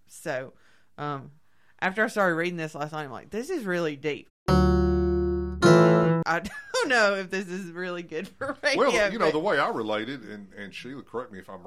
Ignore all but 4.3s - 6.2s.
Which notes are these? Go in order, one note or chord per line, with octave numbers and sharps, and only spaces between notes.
D2 F#3 F4
A2 E3 F4 E5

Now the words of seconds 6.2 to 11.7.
I don't know if this is really good for radio. Well, you know, the way I relate it, and, and Sheila, correct me if I'm